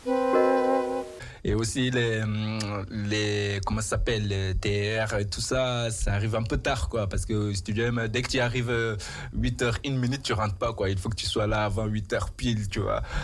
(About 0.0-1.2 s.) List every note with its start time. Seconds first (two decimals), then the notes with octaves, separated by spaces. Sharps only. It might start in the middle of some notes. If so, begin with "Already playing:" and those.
0.06 C4 B4
0.33 F#4 A#4 D#5